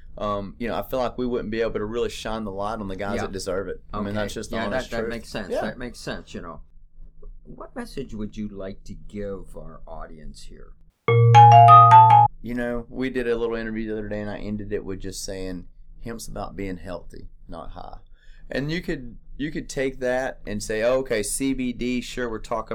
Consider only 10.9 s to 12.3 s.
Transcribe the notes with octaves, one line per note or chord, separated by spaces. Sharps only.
A#2
G#5
F5
D#6
A5
G#5